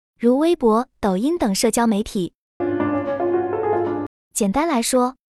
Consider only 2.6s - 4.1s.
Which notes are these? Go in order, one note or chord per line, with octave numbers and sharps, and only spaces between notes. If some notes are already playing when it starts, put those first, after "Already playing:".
Already playing: C#4 D4 F4
D4
C#4
C#4
F4
F#4
A4
G#4
F4
D4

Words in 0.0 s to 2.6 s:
如微博、抖音等社交媒体。